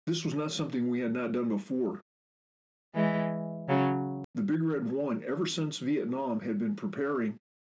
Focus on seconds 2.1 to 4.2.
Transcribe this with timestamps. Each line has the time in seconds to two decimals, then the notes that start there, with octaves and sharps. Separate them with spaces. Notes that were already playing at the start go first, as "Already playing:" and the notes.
2.95 E3 G#3
3.69 C#3 F#3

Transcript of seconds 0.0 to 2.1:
this was not something we had not done before.